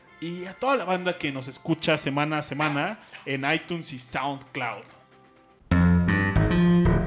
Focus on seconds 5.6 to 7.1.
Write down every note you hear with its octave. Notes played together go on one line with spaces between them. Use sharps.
F2
G2
G#1
F3
D1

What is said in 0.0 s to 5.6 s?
y a toda la banda que nos escucha semana a semana en iTunes y SoundCloud.